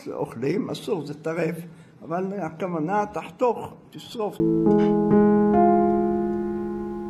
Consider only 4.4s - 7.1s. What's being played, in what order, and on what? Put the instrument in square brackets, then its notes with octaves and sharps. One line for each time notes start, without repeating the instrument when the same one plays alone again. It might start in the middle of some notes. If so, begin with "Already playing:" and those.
Already playing: [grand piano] E3 A3 E4
G#3
G#3
F4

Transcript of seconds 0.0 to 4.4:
אוכלים, אסור, זה טרף אבל הכוונה תחתוך, תשרוף